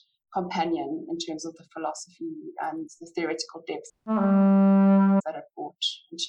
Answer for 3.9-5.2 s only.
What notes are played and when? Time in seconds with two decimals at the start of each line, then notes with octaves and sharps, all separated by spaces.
4.08 A3
4.19 G3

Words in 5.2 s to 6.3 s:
that it brought into